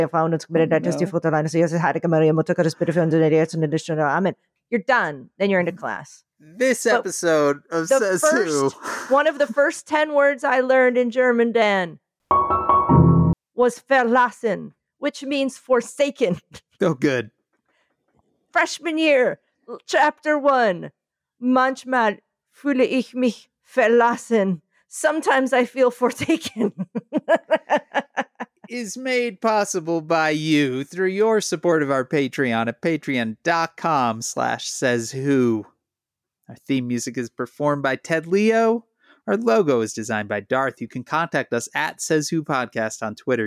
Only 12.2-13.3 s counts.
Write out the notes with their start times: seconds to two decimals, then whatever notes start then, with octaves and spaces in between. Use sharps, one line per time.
12.31 C#6
12.50 E6
12.69 C#6
12.89 F2 C3 E3 A#5